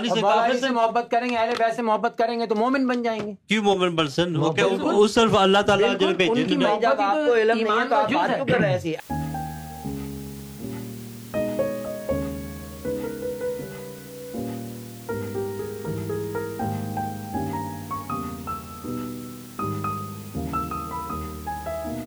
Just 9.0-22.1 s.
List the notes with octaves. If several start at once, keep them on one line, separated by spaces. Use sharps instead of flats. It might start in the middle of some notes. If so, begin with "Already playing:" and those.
D#2 D#3 A#3 C#4 G#5
G5
C#2 C#3 G#3
A#2 G3 C#4
B2 G#3 D#4 D#5
C#5
D#5
D#2 C#3 G#3 C#4 C#5
C#3 G#3 B3 D#4 B4
A#4
B4
B4
C#3 G3 C#4
A#2 G3 A#3 C#4
G#2 G3 B3 A#4
G4
G#4
G#2 E3 G3 A#4
G#4
A#4
G#2 D#3 G3 A#3 G5
G5
G2 D#3 G3 A#3 C#4 G#5
A#5
C#6
E2 C#3 G3 A#3 D#6
E6
B2 G3 B3 D#4
G#2 D#3 G3 D#6
D#6
D#2 C#3 E3 G3 A#3
E6
D#6
B5
D#2 D#3 G3 D#6
G#5
E5
B2 A#3 D#4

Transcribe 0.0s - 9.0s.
ہی سے کافر سے محبت کریں گے اہل بیت سے محبت کریں گے تو مومن بن جائیں گے۔ کیوں مومن بن سن؟ وہ کہ اس صرف اللہ تعالی جن پہ جن کی محبت آپ کو علم نہیں ہے تو آپ بات کیوں کر رہے ہیں